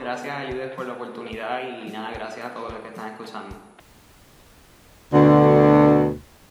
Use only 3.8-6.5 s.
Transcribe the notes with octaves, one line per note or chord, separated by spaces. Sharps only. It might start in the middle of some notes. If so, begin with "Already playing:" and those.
D2 B2 D3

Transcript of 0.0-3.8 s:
Gracias a Ayudes por la oportunidad y nada, gracias a todos los que están escuchando.